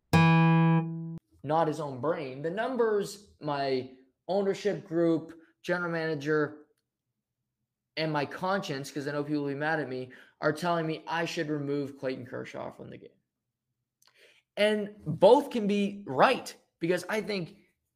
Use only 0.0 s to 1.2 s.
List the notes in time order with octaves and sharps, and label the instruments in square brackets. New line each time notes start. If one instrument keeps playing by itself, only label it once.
[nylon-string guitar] E3